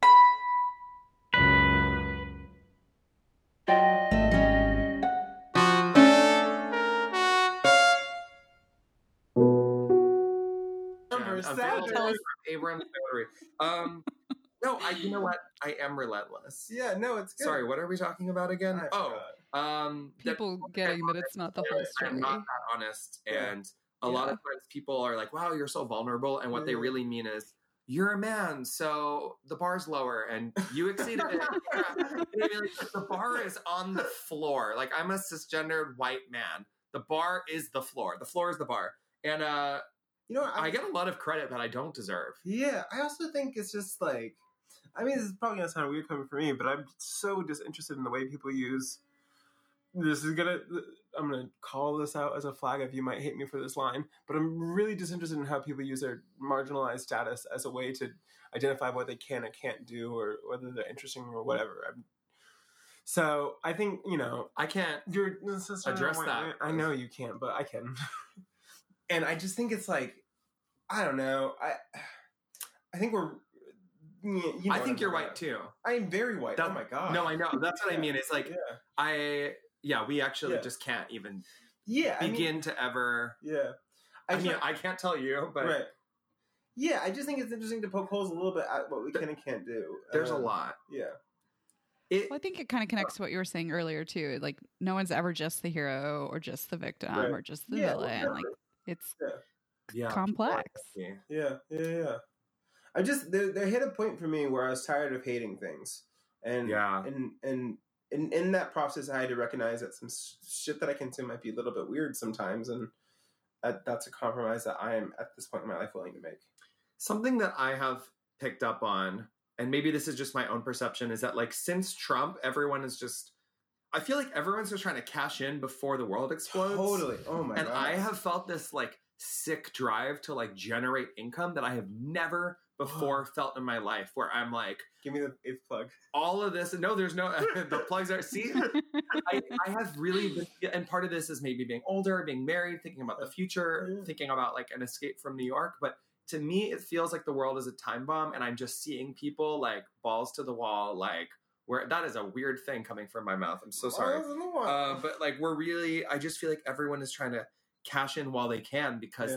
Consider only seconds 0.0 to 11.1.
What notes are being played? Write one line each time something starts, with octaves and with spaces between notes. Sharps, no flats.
B5
C#2 F#2 B4
F#3 F4 D5 D#5 G5
G#1 A3 E5
G3 C#4
F#5
F3 F#4
A3 C#4 D4 A4
A#4
F#4
C#5 F5
B2 B3
F#4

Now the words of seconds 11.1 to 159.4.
Number available seven. Tell Abrams Noterie. Um, no, I. You know what? I am relentless. Yeah, no, it's good. Sorry, what are we talking about again? I oh, forgot. um, that People getting that it's not the whole story. I'm not that honest, Yeah. and a lot of times people are like, "Wow, you're so vulnerable," and what they really mean is. You're a man, so the bar's lower, and you exceeded it. Yeah. You know what I mean? Like, the bar is on the floor. Like I'm a cisgendered white man. The bar is the floor. The floor is the bar, and uh, you know, what, I get a lot of credit that I don't deserve. Yeah, I also think it's just like, I mean, this is probably gonna sound weird coming from me, but I'm so disinterested in the way people use. This is gonna, I'm gonna call this out as a flag if you might hate me for this line, but I'm really disinterested in how people use their marginalized status as a way to identify what they can and can't do, or whether they're interesting or whatever. I'm, so I think you know I can't. you're Address that. I know you can't, but I can. and I just think it's like I don't know. I I think we're. You know I think you're talking white too. I am very white. Oh that- oh my god. No, I know. That's what I mean. It's like yeah, I. Yeah, we actually Yeah. just can't even yeah. I mean, begin to ever. yeah. I, mean, try- I can't tell you, but right. Yeah, I just think it's interesting to poke holes a little bit at what we can and can't do. there's a Um, lot. Yeah. It, Well, I think it kind of connects to what you were saying earlier too. Like no one's ever just the hero or just the victim Right. or just the Yeah, villain. never. Like it's yeah, complex. Yeah. Yeah, yeah, yeah. I just there, there hit a point for me where I was tired of hating things, and Yeah. and and in in that process, I had to recognize that some shit that I consume might be a little bit weird sometimes, and that, that's a compromise that I am at this point in my life willing to make. Something that I have picked up on, and maybe this is just my own perception, is that like since Trump, everyone is just. I feel like everyone's just trying to cash in before the world explodes. Totally. Oh my god. and god. I have felt this like sick drive to like generate income that I have never before felt in my life. Where I'm like, give me the eighth plug. all of this. No, there's no the plugs are. See, I, I have really been, and part of this is maybe being older, being married, thinking about the future, Yeah. thinking about like an escape from New York. But to me, it feels like the world is a time bomb, and I'm just seeing people like balls to the wall, like where that is a weird thing coming from my mouth. I'm so sorry. Uh, but like we're really, I just feel like everyone is trying to cash in while they can because Yeah.